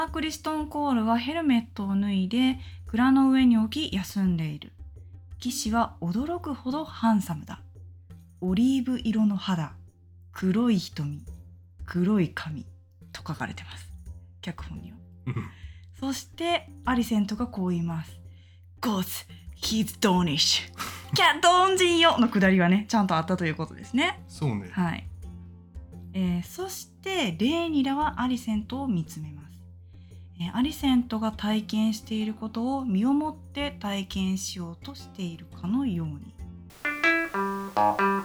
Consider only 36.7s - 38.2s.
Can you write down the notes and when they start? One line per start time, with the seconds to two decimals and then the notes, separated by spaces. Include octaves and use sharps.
36.85 D4
37.04 E4
37.34 G3
37.77 G#2
37.99 G3